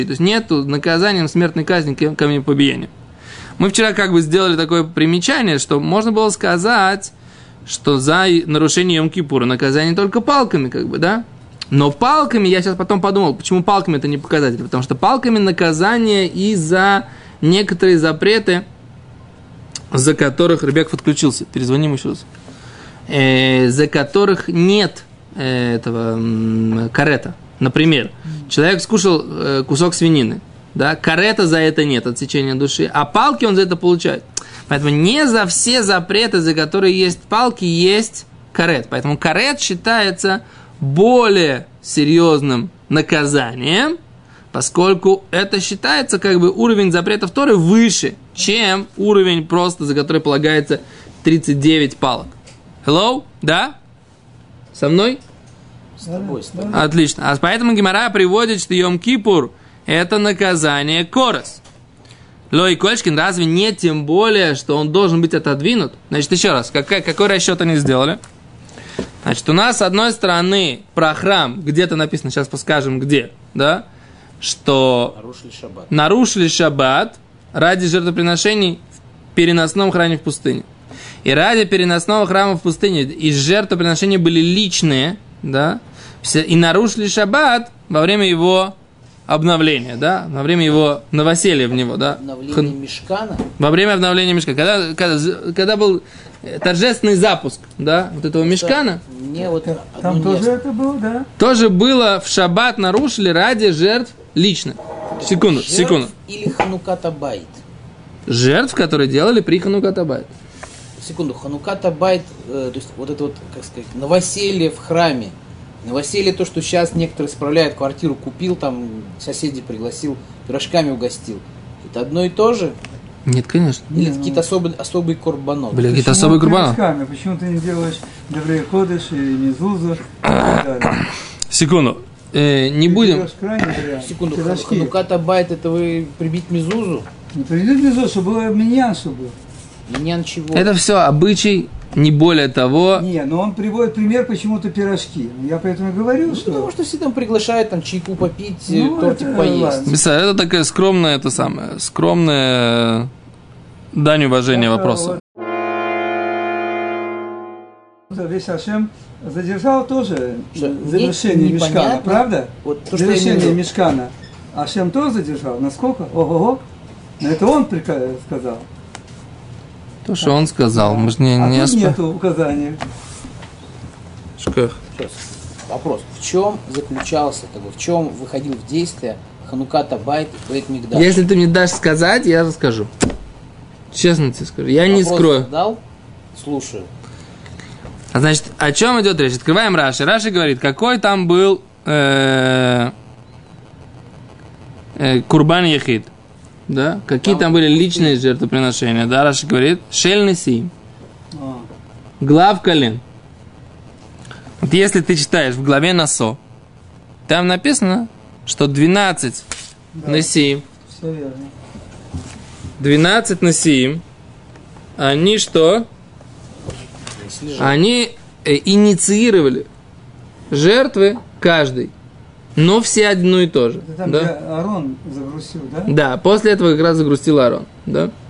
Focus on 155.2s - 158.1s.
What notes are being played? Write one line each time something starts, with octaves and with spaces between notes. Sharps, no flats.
A2 G#3 B3 F4